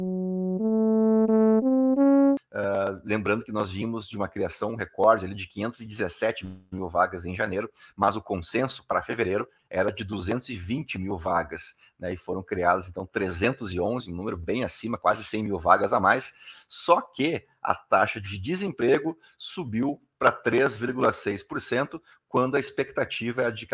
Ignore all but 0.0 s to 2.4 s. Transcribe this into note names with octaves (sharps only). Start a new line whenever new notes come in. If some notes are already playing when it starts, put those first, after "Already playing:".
Already playing: F#3
A3
A3
C4
C#4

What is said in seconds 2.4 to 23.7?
Uh, lembrando que nós vimos de uma criação recorde ali, de 517 mil vagas em janeiro, mas o consenso para fevereiro era de 220 mil vagas, né, e foram criadas então 311, um número bem acima, quase 100 mil vagas a mais. Só que a taxa de desemprego subiu para 3,6%, quando a expectativa é de que